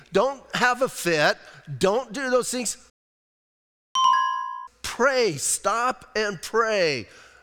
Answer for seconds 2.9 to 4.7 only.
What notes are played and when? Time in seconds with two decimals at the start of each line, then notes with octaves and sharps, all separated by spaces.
3.95 C6
4.04 B5
4.13 G#6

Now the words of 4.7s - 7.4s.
Pray. Stop and pray.